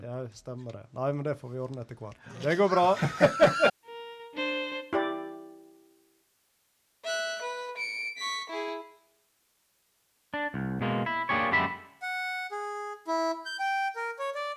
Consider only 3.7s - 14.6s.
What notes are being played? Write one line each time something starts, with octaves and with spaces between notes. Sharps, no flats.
A#4
D4 C5
E4 G4 D5
E5 F#6
B4
C#7 D7
C#6 B6
E4 G#4
D4
C2
B2 G#3 A#3
E4
A#3 D4 G4 G#4 C#5
F#2 D3 G#3 G4 E5 B5
F#5
G#4
E4
G6
G5
A#4
C#5
D5